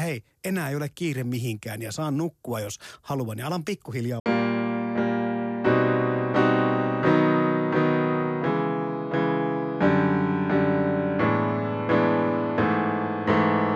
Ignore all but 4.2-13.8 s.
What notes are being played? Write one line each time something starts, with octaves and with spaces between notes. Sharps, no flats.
A#2 G3 A#3
A#2 G3 A#3
B2 G3 C4 D#4 F#4
B2 G3 C4 D#4 F#4
D#3 F#3 B3 D#4
D#3 F#3 B3 D#4
C#3 E3 G#3
C#3 E3 G#3
F#2 D3 G3
F#2 D3 G3
A2 E3 G#3 B3 D4
A2 E3 G#3 B3 D4
G#2 E3 A3
G#2 E3 A3